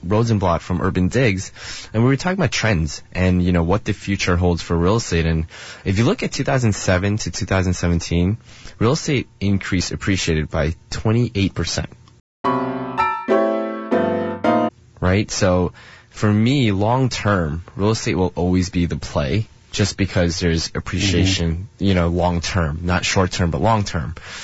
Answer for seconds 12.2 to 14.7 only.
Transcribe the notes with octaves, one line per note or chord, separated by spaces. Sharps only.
B1 C3 B5 C#6
A5 A#5 E6 A6 D7
A3 C4 E4 G4 C#5
G2 F3 A3 B3 C4
A#1 A3 B3 D#4 F5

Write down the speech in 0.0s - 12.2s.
Rosenblatt from Urban Digs, and we were talking about trends and you know what the future holds for real estate. And if you look at 2007 to 2017, real estate increase appreciated by 28 percent